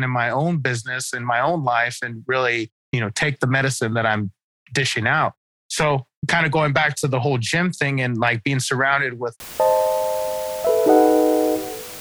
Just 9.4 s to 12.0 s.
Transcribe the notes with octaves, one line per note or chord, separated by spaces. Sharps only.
C5 D#5 A5
A4 B4 E5
D#4 G4 A4 B4 D#5 F#5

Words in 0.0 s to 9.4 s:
in my own business, in my own life, and really, you know, take the medicine that I'm dishing out. So, kind of going back to the whole gym thing and like being surrounded with,